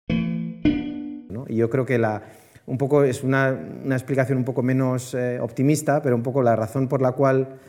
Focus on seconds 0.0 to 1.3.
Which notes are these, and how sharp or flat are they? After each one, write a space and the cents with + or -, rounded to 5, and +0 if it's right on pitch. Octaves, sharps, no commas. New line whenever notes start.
E3 +40 A3 +45
B3 -30 D4 +0